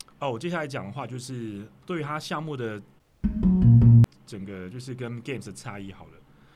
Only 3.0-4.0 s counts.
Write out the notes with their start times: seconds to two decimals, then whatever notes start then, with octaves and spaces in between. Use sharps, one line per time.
3.24 G#3
3.43 F#3
3.62 A#2
3.81 A#2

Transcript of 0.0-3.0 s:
哦，我接下来讲的话就是对于他项目的。